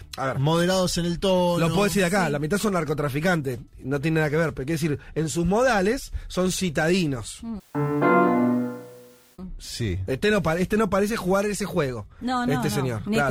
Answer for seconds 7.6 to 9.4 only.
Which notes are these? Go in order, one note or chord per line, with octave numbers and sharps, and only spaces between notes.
D3
F#3 B3 D4 F4
B2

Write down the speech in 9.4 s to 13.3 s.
Sí. Este no, este no parece jugar ese juego. No, no, este no. señor. Ni claro.